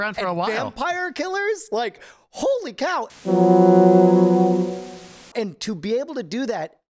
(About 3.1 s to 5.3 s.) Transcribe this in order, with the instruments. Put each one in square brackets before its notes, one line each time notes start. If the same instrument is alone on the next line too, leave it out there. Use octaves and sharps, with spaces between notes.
[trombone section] F3 F#3 B3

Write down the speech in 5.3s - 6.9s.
And to be able to do that